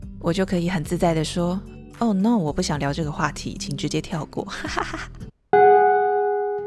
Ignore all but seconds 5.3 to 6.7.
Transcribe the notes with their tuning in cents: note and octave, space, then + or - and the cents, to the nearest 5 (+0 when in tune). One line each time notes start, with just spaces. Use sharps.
G#4 -15 F#5 +0